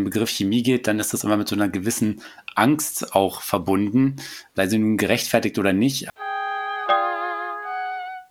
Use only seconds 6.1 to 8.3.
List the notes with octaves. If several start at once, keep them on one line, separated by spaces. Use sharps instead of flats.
G#4 G5
F4 D5 G5 D#6
F#5